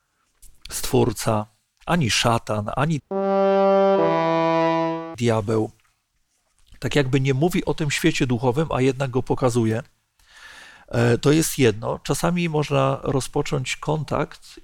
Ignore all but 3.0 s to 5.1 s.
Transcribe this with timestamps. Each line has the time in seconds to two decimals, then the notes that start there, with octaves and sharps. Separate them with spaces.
3.12 G3
3.98 E3